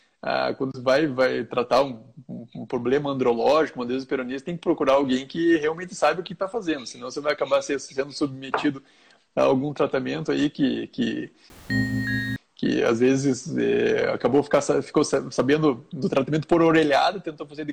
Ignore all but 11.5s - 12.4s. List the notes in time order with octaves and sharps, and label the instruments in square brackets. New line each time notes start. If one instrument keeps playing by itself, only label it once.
[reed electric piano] C2 A#2 G#3 C4 [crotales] A#6
[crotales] G#6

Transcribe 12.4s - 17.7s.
que às vezes é, acabou ficar, ficou sabendo do tratamento por orelhada, tentou fazer de